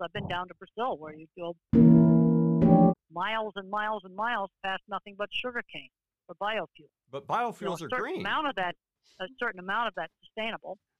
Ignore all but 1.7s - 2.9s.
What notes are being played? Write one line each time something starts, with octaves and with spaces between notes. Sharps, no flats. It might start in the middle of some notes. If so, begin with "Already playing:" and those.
E3 A#3 C#4 E4 A#4
F3 A3 D4 G4 C#5